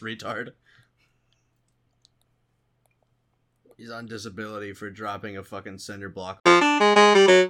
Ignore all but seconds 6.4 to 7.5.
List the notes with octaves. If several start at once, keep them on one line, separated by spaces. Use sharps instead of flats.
F3
D4
G#3
G#3
G3
F#3